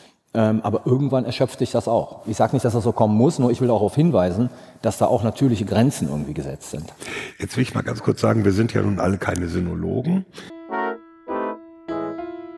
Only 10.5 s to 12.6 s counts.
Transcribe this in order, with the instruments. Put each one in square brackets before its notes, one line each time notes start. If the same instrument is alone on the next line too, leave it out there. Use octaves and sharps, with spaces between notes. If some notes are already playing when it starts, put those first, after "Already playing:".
Already playing: [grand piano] E4
[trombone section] A3 C#4 F#4 A#4
[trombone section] A3 C4 D#4 G4 B4 [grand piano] E4
[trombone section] A2 E3 G#3 [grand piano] E4
[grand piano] F4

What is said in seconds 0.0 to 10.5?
Ähm, aber irgendwann erschöpft sich das auch. Ich sage nicht, dass das so kommen muss, nur ich will darauf hinweisen, dass da auch natürliche Grenzen irgendwie gesetzt sind. Jetzt will ich mal ganz kurz sagen, wir sind ja nun alle keine Sinologen.